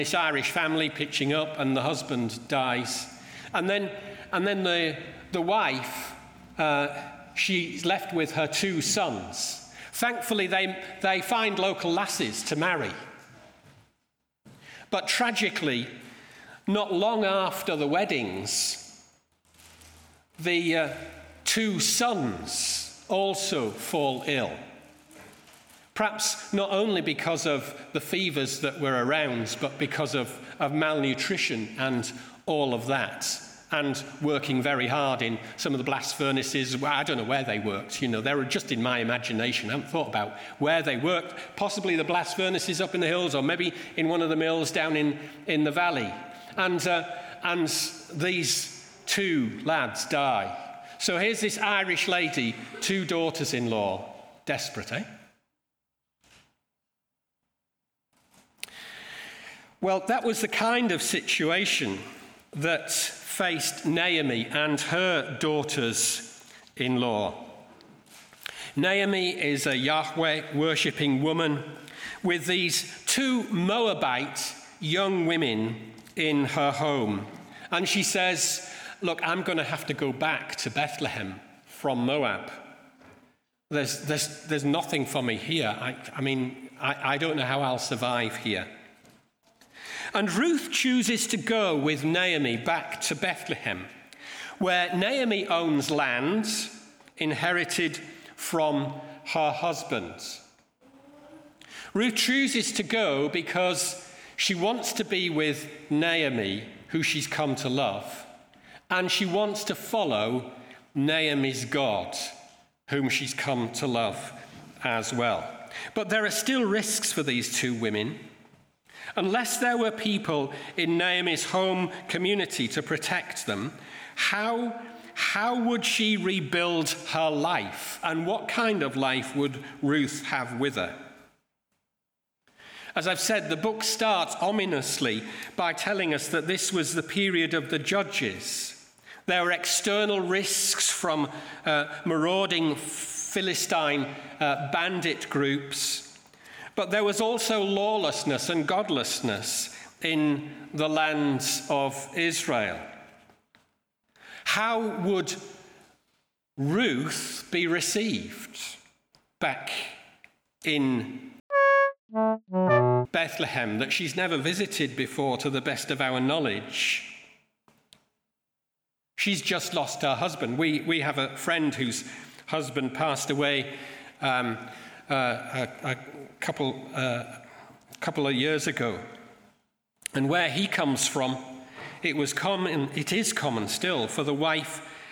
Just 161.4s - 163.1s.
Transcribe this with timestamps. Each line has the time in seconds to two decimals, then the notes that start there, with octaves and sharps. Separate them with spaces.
161.53 C#5
162.12 A3
162.50 F#3
162.69 B2 D5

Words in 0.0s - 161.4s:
this Irish family pitching up, and the husband dies. And then, and then the, the wife, uh, she's left with her two sons. Thankfully, they, they find local lasses to marry. But tragically, not long after the weddings, the uh, two sons also fall ill. Perhaps not only because of the fevers that were around, but because of, of malnutrition and all of that and working very hard in some of the blast furnaces. Well, I don't know where they worked, you know, they were just in my imagination. I haven't thought about where they worked. Possibly the blast furnaces up in the hills, or maybe in one of the mills down in, in the valley. And, uh, and these two lads die. So here's this Irish lady, two daughters in law, desperate, eh? Well, that was the kind of situation that faced Naomi and her daughters in law. Naomi is a Yahweh worshipping woman with these two Moabite young women in her home. And she says, Look, I'm going to have to go back to Bethlehem from Moab. There's, there's, there's nothing for me here. I, I mean, I, I don't know how I'll survive here. And Ruth chooses to go with Naomi back to Bethlehem, where Naomi owns lands inherited from her husband. Ruth chooses to go because she wants to be with Naomi, who she's come to love, and she wants to follow Naomi's God, whom she's come to love as well. But there are still risks for these two women. Unless there were people in Naomi's home community to protect them, how, how would she rebuild her life? And what kind of life would Ruth have with her? As I've said, the book starts ominously by telling us that this was the period of the judges. There were external risks from uh, marauding Philistine uh, bandit groups but there was also lawlessness and godlessness in the lands of Israel. How would Ruth be received back in